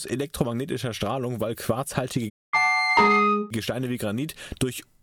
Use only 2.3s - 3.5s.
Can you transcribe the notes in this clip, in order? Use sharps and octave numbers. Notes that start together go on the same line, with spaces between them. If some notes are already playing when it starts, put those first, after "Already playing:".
F#5 A5 D6 C7
G#3 G#4 A#5 D#6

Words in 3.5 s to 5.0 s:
Gesteine wie Granit durch